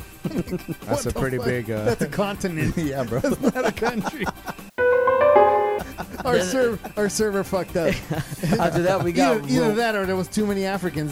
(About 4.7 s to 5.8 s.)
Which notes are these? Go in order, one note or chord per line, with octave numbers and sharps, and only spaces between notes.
B4
C5
C5
D5
G#4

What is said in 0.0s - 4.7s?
That's a pretty fuck? big. Uh, That's a continent. yeah, bro. That's not a country.